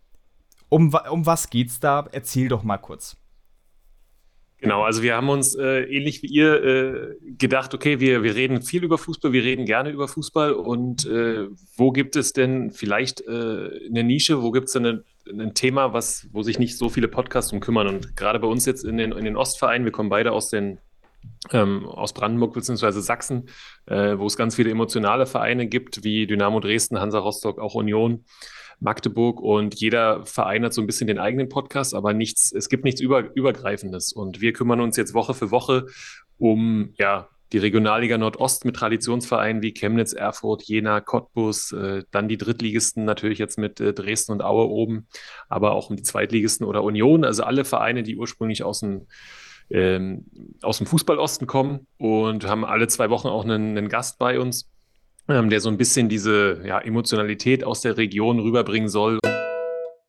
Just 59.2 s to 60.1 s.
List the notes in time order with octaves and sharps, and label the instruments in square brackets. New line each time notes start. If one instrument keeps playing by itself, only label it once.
[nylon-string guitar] B4 E5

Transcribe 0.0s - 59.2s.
Um, um was geht's da? Erzähl doch mal kurz. Genau, also wir haben uns äh, ähnlich wie ihr äh, gedacht, okay, wir, wir reden viel über Fußball, wir reden gerne über Fußball und äh, wo gibt es denn vielleicht äh, eine Nische, wo gibt es denn eine, ein Thema, was, wo sich nicht so viele Podcasts um kümmern und gerade bei uns jetzt in den, in den Ostvereinen, wir kommen beide aus den ähm, aus Brandenburg bzw. Sachsen, äh, wo es ganz viele emotionale Vereine gibt, wie Dynamo Dresden, Hansa Rostock, auch Union. Magdeburg und jeder Verein hat so ein bisschen den eigenen Podcast, aber nichts, es gibt nichts über, Übergreifendes. Und wir kümmern uns jetzt Woche für Woche um ja, die Regionalliga Nordost mit Traditionsvereinen wie Chemnitz, Erfurt, Jena, Cottbus, äh, dann die Drittligisten natürlich jetzt mit äh, Dresden und Aue oben, aber auch um die Zweitligisten oder Union, also alle Vereine, die ursprünglich aus dem ähm, aus dem Fußballosten kommen und haben alle zwei Wochen auch einen, einen Gast bei uns ähm, der so ein bisschen diese ja, Emotionalität aus der Region rüberbringen soll.